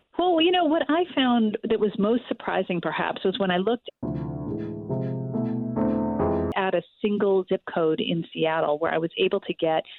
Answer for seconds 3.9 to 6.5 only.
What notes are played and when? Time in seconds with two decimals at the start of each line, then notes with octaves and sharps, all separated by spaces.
4.03 D2 C3 F3 A3 E4
4.46 A2 E3 G#3
4.89 C3 F3 G#3
5.33 B2 A3 E4
5.76 E2 D3 A3 C4 E4
6.19 F2 E3 G#3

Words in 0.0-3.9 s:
Well, you know, what I found that was most surprising perhaps was when I looked